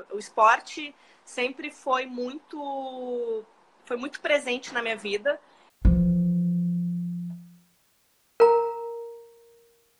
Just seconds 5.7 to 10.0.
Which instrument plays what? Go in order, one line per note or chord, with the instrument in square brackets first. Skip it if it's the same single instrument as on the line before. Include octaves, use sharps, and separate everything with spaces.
[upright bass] E3 F3
[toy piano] A#4 A#5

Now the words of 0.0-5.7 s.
O esporte sempre foi muito foi muito presente na minha vida.